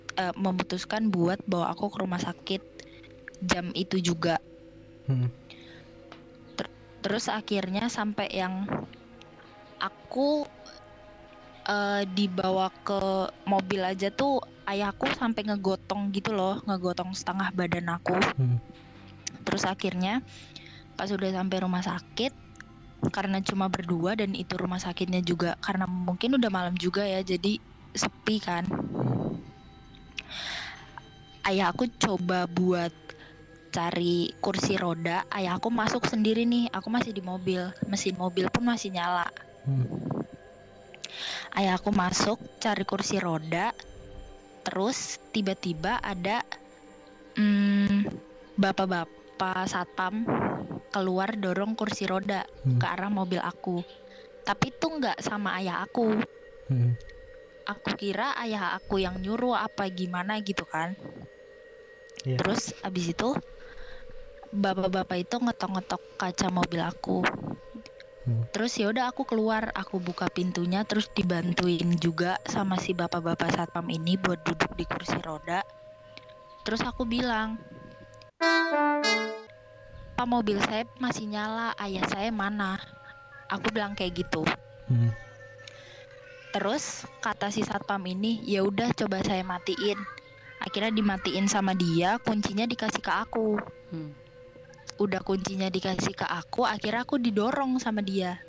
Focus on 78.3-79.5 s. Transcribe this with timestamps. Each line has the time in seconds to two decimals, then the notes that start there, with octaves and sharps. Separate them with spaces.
78.41 E4 G4
78.72 D4
79.03 A3 G#4